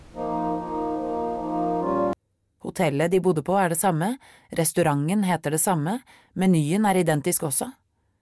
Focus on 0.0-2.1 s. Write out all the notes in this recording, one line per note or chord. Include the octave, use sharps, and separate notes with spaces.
F3 A#3 D#4
F3 A#3 D#4
F3 A#3 D#4
F3 A#3 D#4
A#2 G3 C#4 F4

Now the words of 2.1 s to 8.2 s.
Hotellet de bodde på er det samme, restauranten heter det samme, menyen er identisk også.